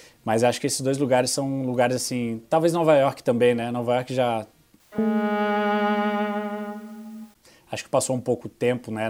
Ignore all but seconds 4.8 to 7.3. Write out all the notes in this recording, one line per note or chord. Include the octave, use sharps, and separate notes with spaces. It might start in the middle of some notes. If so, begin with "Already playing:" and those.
G#3 A3